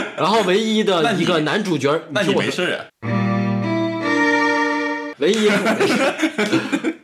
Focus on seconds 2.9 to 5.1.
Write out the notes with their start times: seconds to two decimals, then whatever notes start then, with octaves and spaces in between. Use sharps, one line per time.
3.02 A#2 G3
3.62 E4
4.00 D4 A#4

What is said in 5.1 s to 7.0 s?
唯一没事。